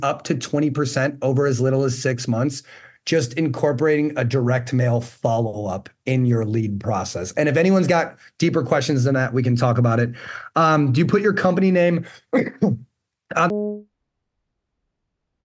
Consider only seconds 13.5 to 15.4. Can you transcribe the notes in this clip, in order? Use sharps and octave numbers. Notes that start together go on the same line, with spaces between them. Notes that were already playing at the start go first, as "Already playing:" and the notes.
Already playing: G#3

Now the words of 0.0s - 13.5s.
up to 20% over as little as 6 months just incorporating a direct mail follow up in your lead process. And if anyone's got deeper questions than that, we can talk about it. Um, do you put your company name on